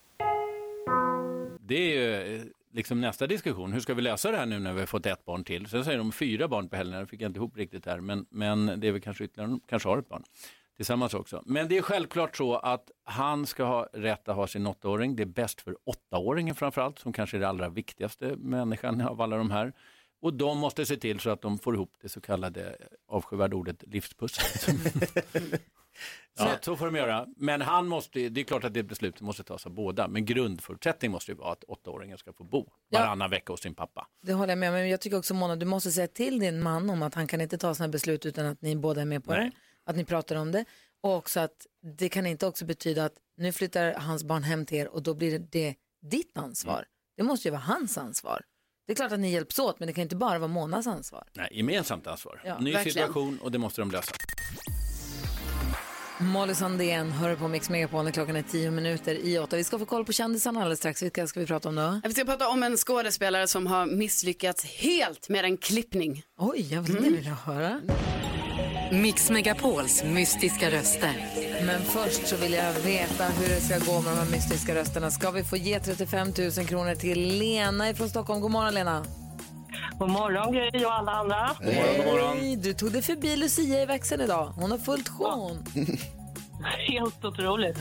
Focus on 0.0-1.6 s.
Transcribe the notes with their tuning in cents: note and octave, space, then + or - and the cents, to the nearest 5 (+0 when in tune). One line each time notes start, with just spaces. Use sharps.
G#4 +15 F5 -10
F3 +0 B3 +40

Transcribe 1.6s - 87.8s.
Det är ju eh, liksom nästa diskussion. Hur ska vi lösa det här nu när vi har fått ett barn till? Sen säger de fyra barn på helgerna, det fick jag inte ihop riktigt här, men, men det är väl kanske ytterligare, kanske har ett barn tillsammans också. Men det är självklart så att han ska ha rätt att ha sin åttaåring. Det är bäst för åttaåringen framförallt, som kanske är det allra viktigaste människan av alla de här. Och de måste se till så att de får ihop det så kallade avskyvärda ordet livspusslet. ja, så får de göra. Men han måste, det är klart att det beslutet måste tas av båda. Men grundförutsättning måste ju vara att åttaåringen ska få bo Ja. varannan vecka hos sin pappa. Det håller jag med om, men jag tycker också Mona, du måste säga till din man om att han kan inte ta sådana beslut utan att ni båda är med på Nej. det, att ni pratar om det och också att det kan inte också betyda att nu flyttar hans barn hem till er och då blir det ditt ansvar. Mm. Det måste ju vara hans ansvar. Det är klart att ni hjälps åt men det kan inte bara vara Monas ansvar. Nej, gemensamt ansvar. Ja, Ny verkligen. situation och det måste de lösa. Molly Sandén hör på Mix Megapol när klockan är tio minuter i åtta. Vi ska få koll på kändisarna alldeles strax. Vilka ska vi prata om då? Vi ska prata om en skådespelare som har misslyckats helt med en klippning. Oj, jag vill Mm. det vill jag höra. Mix Megapols mystiska röster. Men först så vill jag veta hur det ska gå med de här mystiska rösterna. Ska vi få ge 35 000 kronor till Lena från Stockholm? God morgon Lena. God morgon Gry och alla andra. Hej, du tog dig förbi Lucia i växeln idag. Hon har fullt sjå. Helt otroligt.